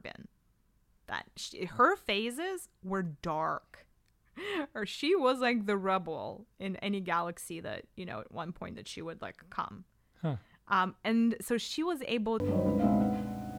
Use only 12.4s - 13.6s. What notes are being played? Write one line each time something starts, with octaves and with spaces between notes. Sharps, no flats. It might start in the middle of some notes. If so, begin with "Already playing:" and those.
Already playing: G1 B4
G2 D#3 F#3 C#5
C5
C#2 B4
F5
B2 G#3 C4 D#4 E5
F#5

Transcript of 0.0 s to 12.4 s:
been. That she, her phases were dark. Or she was like the rebel in any galaxy that, you know, at one point that she would like come. Huh. Um, and so she was able